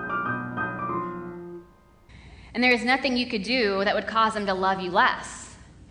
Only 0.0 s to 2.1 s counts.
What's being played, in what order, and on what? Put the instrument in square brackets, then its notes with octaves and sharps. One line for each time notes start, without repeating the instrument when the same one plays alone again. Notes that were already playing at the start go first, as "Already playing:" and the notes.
Already playing: [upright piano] B1 G#3 [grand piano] D#6 G6
[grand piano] D6 F6
[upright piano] B2 [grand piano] D#6 G6
[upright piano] B1 [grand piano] D#6 G6
[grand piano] D6
[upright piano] F3 [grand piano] C6 D#6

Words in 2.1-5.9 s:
and there is nothing you could do that would cause him to love you less.